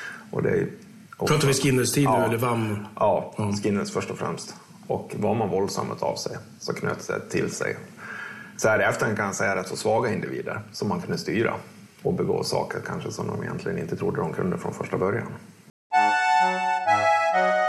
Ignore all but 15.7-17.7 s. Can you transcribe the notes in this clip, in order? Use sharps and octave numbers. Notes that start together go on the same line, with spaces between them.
G#2 F#5 A5
F#3
G#2 E5 G#5
F#3 D#5 F#5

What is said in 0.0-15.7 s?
Och det ofta- Pratar vi Skinners tid nu, eller VAM? Ja, Skinners först och främst. Och var man våldsam av sig så knöt det till sig. Så här i efterhand kan jag säga rätt så svaga individer som man kunde styra och begå saker kanske som de egentligen inte trodde de kunde från första början.